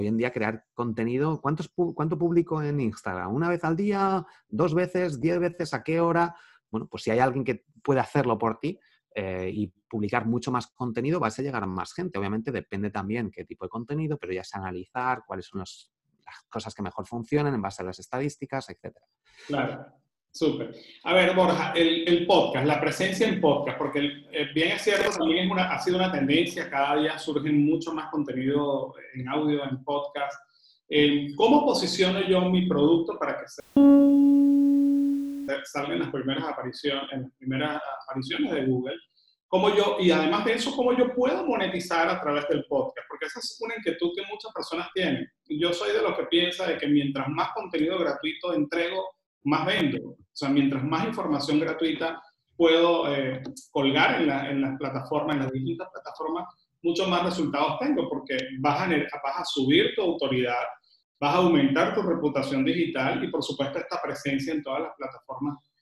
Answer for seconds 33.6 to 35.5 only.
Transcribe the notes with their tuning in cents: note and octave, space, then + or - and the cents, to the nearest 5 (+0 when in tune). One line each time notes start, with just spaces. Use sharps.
C#4 +25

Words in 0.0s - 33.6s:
Hoy en día crear contenido. ¿Cuántos, ¿Cuánto publico en Instagram? ¿Una vez al día? ¿Dos veces? ¿Diez veces? ¿A qué hora? Bueno, pues si hay alguien que puede hacerlo por ti eh, y publicar mucho más contenido, vas a llegar a más gente. Obviamente depende también qué tipo de contenido, pero ya es analizar cuáles son las cosas que mejor funcionan en base a las estadísticas, etc. Claro. Súper. A ver, Borja, el, podcast, la presencia en podcast, porque eh, bien es cierto, también es una, ha sido una tendencia, cada día surge mucho más contenido en audio, en podcast. Eh, ¿Cómo posiciono yo mi producto para que